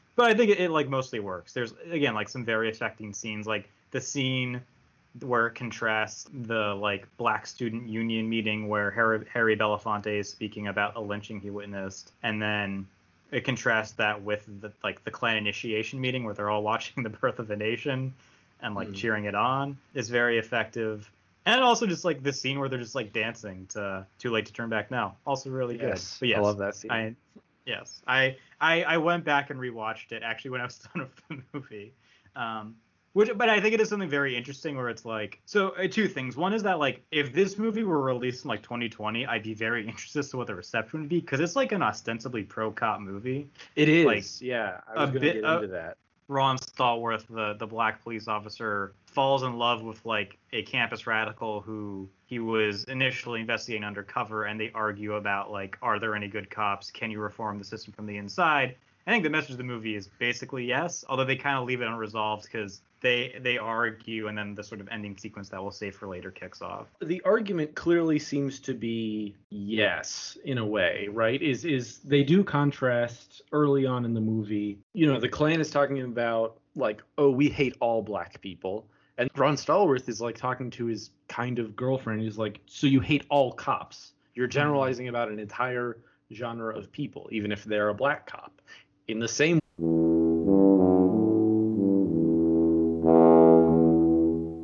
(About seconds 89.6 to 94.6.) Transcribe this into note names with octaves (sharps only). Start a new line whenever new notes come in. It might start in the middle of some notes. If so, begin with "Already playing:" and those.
E2
G2
F#2
A2
G2
E2
E2
E2